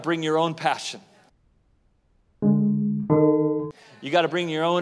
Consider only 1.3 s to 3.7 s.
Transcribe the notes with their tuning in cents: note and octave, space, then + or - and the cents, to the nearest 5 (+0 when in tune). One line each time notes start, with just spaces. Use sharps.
D3 +0 G#3 +0
D#3 -20 A4 +10 C6 -45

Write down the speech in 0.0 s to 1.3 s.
bring your own passion.